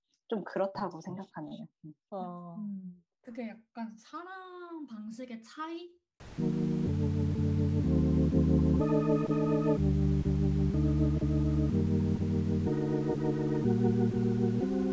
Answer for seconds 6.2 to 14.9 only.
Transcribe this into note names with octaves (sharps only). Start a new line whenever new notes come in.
D#3 F#3 A#3
F#2 D3 A3
F#2 D3 A3
D#2 D#3 F#3 A3 C4
D#2 D#3 F#3 A3 C4
D#3 A3 D4 A4 D#5
D#3 A3 D4 A4 D#5
D2 D3 G3
D2 D3 G3
D2 D3 A3 D#4
D2 D3 A3 D#4
F#2 D#3 G3 A#3
F#2 D#3 G3 A#3
D3 A3 D#4 F#4 A#4
D3 A3 D#4 F#4 A#4
A#2 G3 A#3 F#4
A#2 G3 A#3 F#4
G3 C4 F#4